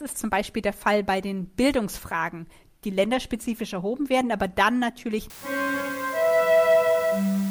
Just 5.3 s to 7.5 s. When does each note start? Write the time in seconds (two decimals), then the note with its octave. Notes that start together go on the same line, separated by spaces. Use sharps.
5.43 C#4 C5
5.79 C5
6.14 B4 E5
7.08 G3